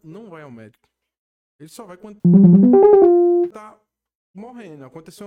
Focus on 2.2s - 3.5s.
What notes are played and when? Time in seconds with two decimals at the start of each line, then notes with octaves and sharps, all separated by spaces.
2.25 F3
2.34 G3
2.44 F3
2.53 G3
2.63 B3
2.73 G4
2.83 G#4
2.93 G4
3.02 F4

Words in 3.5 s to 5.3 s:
tá morrendo. Aconteceu